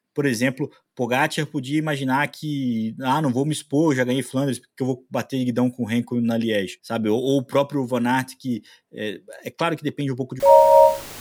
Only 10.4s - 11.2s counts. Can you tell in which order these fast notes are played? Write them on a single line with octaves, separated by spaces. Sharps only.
C#5 A#5 D#5